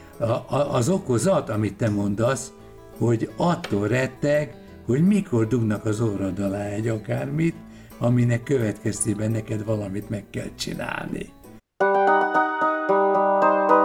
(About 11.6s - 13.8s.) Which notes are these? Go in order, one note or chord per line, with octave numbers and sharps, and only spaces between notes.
G3 F#5
G5
D#4 F#5
F#5
D#4 F#5
D#4
G3
G3
D#4 C5
D#4 B4